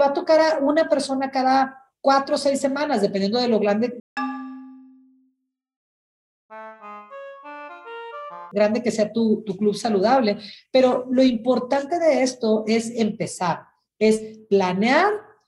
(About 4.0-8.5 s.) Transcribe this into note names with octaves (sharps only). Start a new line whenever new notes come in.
C4 G#5 D6
A3
G#3
C#5
D4
F4
A#4
D5
F3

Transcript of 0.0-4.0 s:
va a tocar a una persona cada cuatro o seis semanas, dependiendo de lo grande,